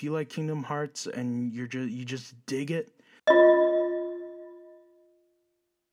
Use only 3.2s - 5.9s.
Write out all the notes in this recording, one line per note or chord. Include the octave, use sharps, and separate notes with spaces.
F4 D#5